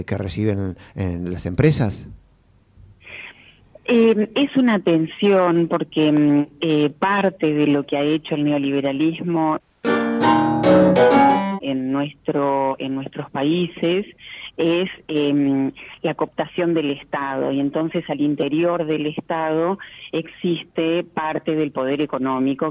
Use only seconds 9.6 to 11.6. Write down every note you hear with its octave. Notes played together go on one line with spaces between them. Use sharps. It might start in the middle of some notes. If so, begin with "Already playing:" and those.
A#3 D4 G4
D2 A#2 D#4 A4 A#5 C6
F#2 D3 F#3 C4 D#4 F#4
G4 B4 D#5 F#5 G#5 A5
G3 B3 C#4 G4
G3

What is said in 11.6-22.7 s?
en nuestro en nuestros países es eh, la cooptación del Estado y entonces al interior del Estado existe parte del poder económico